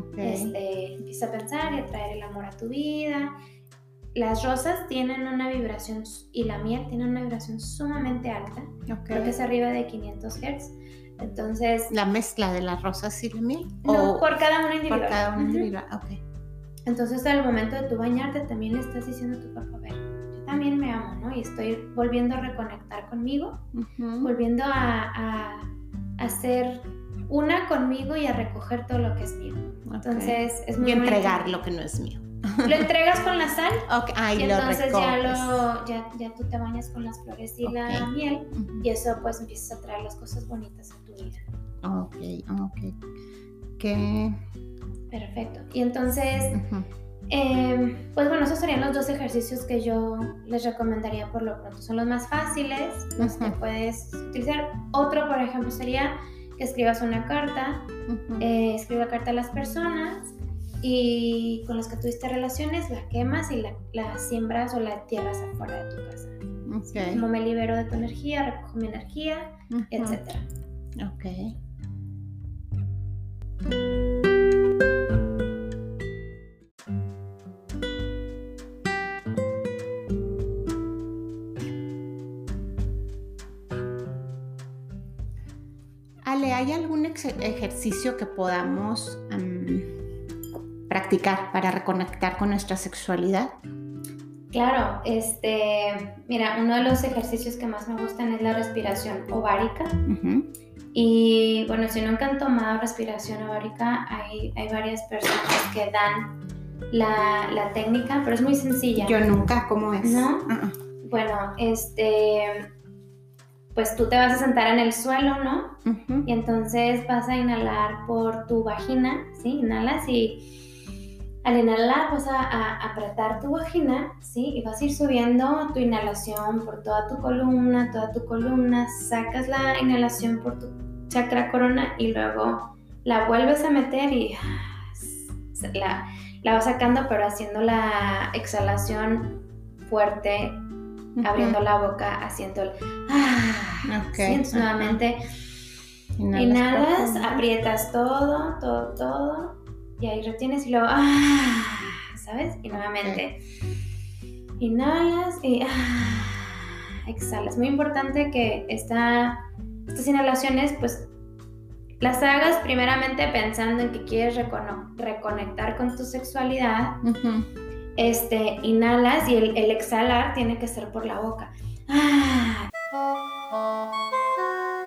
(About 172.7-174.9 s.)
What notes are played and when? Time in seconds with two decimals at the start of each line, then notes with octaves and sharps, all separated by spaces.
172.74 E5
172.93 C#4
173.14 D6
173.52 A3
173.92 C#6
174.12 C5
174.37 F#4